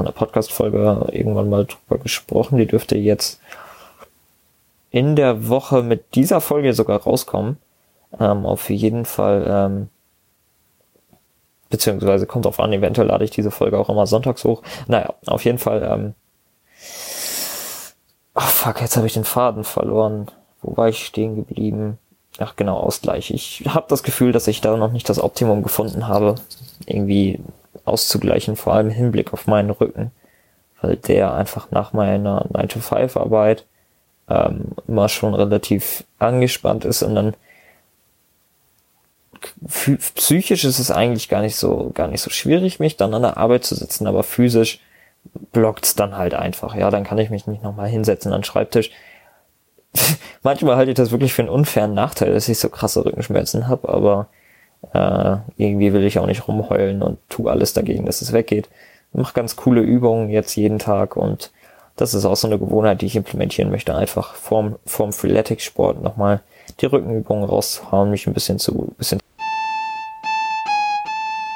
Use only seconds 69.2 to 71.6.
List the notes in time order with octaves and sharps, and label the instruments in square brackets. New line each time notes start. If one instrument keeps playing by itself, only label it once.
[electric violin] A5
A5
G#5
A5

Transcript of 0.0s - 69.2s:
in der Podcast-Folge irgendwann mal drüber gesprochen. Die dürfte jetzt in der Woche mit dieser Folge sogar rauskommen. Ähm, auf jeden Fall, ähm, beziehungsweise kommt auf an, eventuell lade ich diese Folge auch immer sonntags hoch. Naja, auf jeden Fall, ähm, oh fuck, jetzt habe ich den Faden verloren. Wo war ich stehen geblieben? Ach genau, Ausgleich. Ich habe das Gefühl, dass ich da noch nicht das Optimum gefunden habe, irgendwie auszugleichen, vor allem im Hinblick auf meinen Rücken, weil der einfach nach meiner 9-to-5-Arbeit ähm, immer schon relativ angespannt ist und dann psychisch ist es eigentlich gar nicht so gar nicht so schwierig, mich dann an der Arbeit zu sitzen, aber physisch blockt's dann halt einfach. Ja, dann kann ich mich nicht nochmal hinsetzen an den Schreibtisch. Manchmal halte ich das wirklich für einen unfairen Nachteil, dass ich so krasse Rückenschmerzen habe, aber äh, irgendwie will ich auch nicht rumheulen und tu alles dagegen, dass es weggeht. Ich mache ganz coole Übungen jetzt jeden Tag und das ist auch so eine Gewohnheit, die ich implementieren möchte, einfach vorm, vorm Freeletics-Sport nochmal die Rückenübungen rauszuhauen, mich ein bisschen zu, bisschen